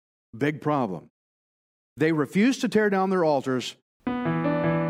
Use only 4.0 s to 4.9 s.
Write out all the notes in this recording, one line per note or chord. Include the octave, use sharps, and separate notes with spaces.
B3
E3
D4
E3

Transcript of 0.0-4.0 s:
Big problem. They refuse to tear down their altars